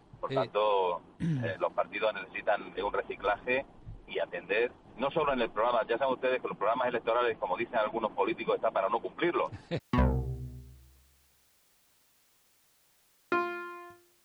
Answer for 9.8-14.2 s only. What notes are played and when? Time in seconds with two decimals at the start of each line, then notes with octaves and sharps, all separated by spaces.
9.93 C2 B2
13.32 F4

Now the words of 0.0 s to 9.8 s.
Por tanto, eh, los partidos necesitan de un reciclaje y atender, no solo en el programa, ya saben ustedes que los programas electorales, como dicen algunos políticos, están para no cumplirlo.